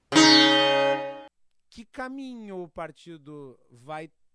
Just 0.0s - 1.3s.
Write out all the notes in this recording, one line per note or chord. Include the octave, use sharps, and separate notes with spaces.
C#3 D#4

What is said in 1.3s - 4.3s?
que caminho o partido vai